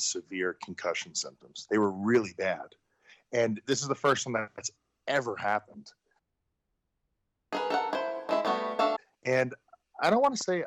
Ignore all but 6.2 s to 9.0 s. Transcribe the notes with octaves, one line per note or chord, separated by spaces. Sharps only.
G#4 A#4 B4
A4 A#4 F#5
E4 C5
G#3 E4 E5
G3 A3 B3 F#4
D4 F#4 A4 E5 F5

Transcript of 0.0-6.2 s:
severe concussion symptoms. They were really bad. And this is the first time that's ever happened.